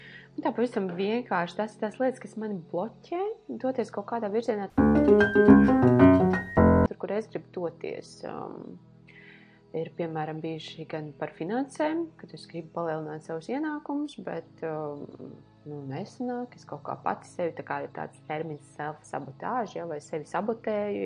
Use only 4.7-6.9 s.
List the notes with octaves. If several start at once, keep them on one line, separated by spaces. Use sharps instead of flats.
D2
D4
G#3
G6
G#3
C#2
C4
B2
F#2
F#3
A#6
F1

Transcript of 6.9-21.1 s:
tur, kur es gribu doties. Um, ir piemēram bijuši gan par finansēm, kad es gribu palielināt savus ienākumus, bet um, nu, nesanāk. Es kaut kā pati sevi, tā kā ir tāds termins self-sabotāža, ja, vai sevi sabotēju,